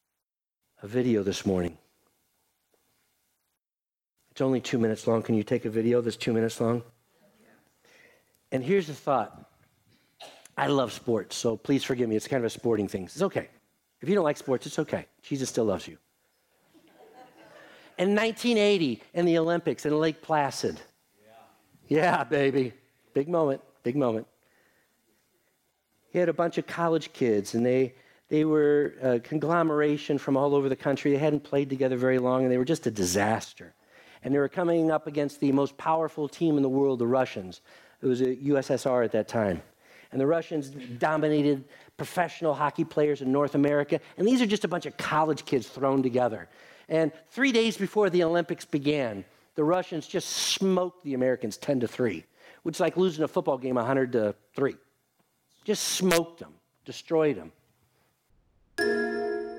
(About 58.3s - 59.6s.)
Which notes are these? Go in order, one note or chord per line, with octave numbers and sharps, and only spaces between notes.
A#3 E4 F4 G#4 G#6 A6